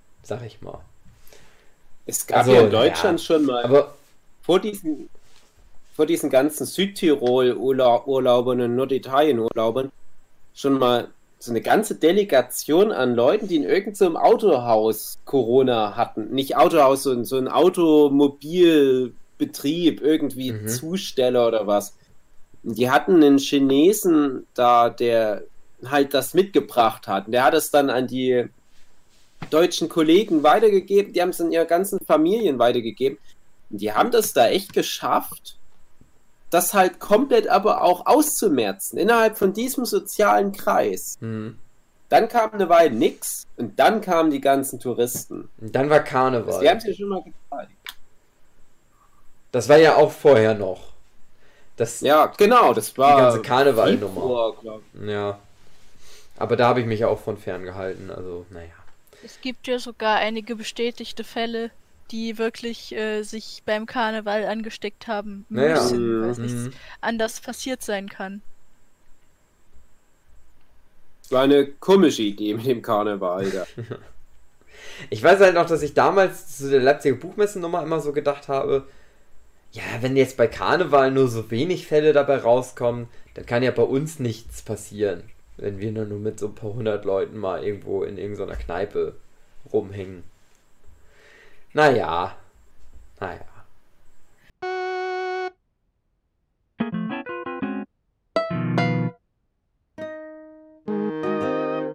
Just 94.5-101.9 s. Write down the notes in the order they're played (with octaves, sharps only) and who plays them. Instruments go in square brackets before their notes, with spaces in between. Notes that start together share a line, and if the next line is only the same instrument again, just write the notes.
[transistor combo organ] F#4
[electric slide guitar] A3 A#3 G#4
F3 A3
B3 C#4 E4 C#5 G5 A5
F4 B4
C4 F4 B4
G#3 C4 C#4 F#4
[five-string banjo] E5
[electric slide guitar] B2 D#3 F3
[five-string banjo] B4 F5
[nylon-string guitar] D#4 D#5
[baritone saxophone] D#3 [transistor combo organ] G#3
[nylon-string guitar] G#3 F#4 [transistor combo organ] D#5
[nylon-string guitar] C4 F4 G4